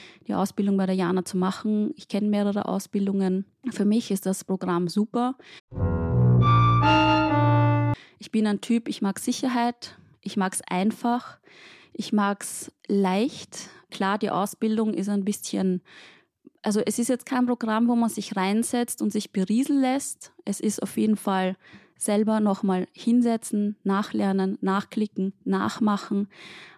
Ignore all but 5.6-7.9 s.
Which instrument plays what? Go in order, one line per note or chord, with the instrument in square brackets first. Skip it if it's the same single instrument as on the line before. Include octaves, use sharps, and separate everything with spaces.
[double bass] F#1 E2
B1
[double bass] A#1 [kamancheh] D6
[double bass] D#4 [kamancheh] A5 F6
[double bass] A#2 [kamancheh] D4